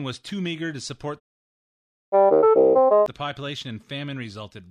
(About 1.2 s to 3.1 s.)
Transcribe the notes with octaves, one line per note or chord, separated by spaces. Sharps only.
G3
D#2
A4
C2
C4
G#3